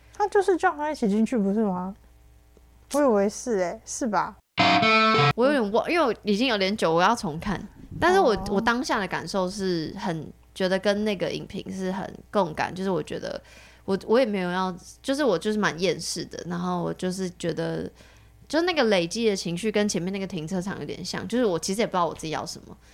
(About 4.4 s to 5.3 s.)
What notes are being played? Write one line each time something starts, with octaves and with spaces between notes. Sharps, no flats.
F#3 C#4 D#4 F5
A3
C#3 E3 A4